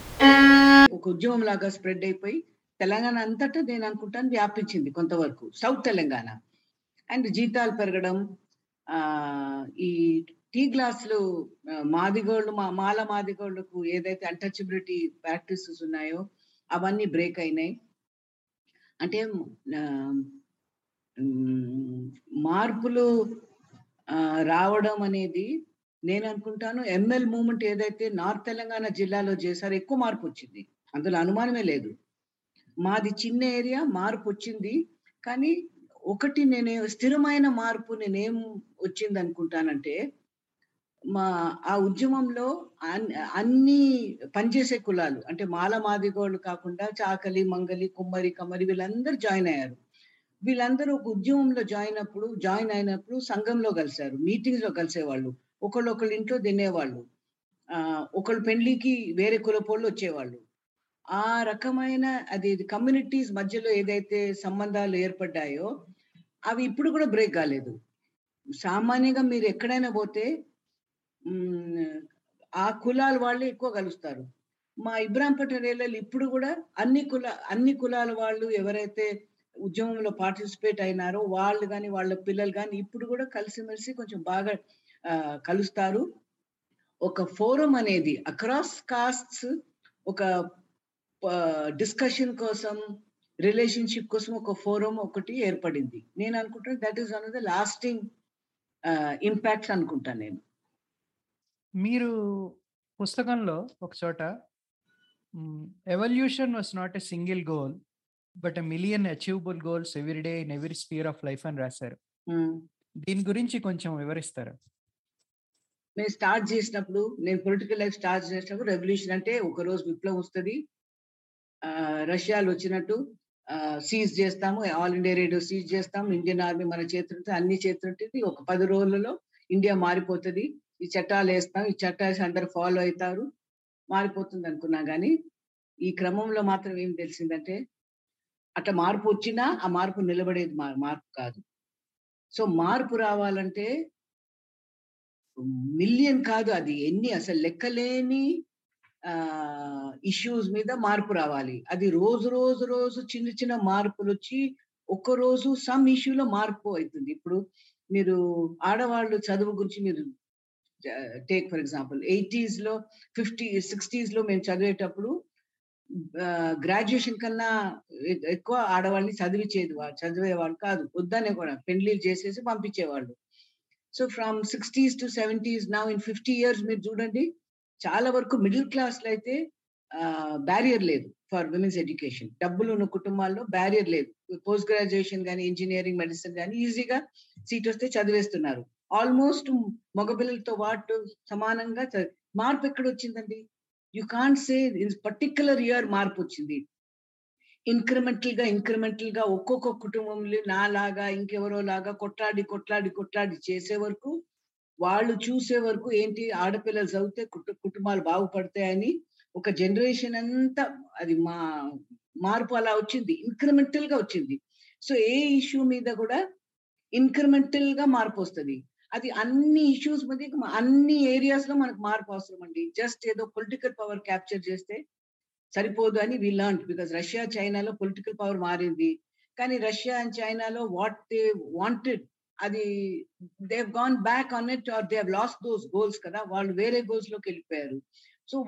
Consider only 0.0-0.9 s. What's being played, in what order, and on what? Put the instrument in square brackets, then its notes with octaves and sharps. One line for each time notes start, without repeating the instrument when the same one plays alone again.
[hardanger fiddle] C#4